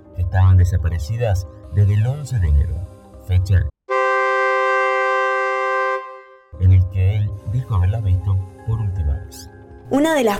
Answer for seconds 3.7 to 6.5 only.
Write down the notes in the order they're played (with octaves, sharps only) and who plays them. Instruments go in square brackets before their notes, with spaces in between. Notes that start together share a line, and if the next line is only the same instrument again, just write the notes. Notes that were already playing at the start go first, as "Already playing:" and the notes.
[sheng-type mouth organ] G4 C5